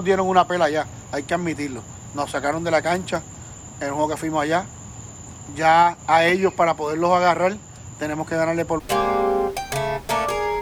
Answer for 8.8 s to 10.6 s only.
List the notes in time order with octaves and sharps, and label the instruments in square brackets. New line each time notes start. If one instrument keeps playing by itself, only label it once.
[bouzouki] G3 G#3 A#3 C4
G5
C#3 A3
A3 A#3 C#4 D4
G#4 A#4